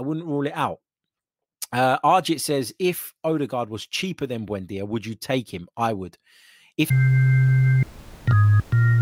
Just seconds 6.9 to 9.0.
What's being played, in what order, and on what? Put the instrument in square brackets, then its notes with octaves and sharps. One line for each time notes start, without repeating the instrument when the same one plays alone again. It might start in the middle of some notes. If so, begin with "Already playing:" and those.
Already playing: [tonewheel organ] C3
A#2
G#2
A#2